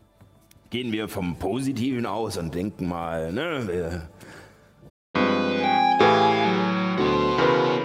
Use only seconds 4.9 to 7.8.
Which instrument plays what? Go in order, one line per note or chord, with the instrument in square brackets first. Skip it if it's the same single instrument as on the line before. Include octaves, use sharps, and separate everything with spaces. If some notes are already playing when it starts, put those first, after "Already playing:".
[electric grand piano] G2 [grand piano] F3 G#3 C4 [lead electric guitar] B4
[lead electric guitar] G5 [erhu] G#5
[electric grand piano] A2 E3 [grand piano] G4 G#4 B4 [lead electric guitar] F5
[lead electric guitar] F#3
[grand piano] D2 D3 F#3 [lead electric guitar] B3 F#4 [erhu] C5
[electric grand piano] C#3 E3 C#4 [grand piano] A#4 B4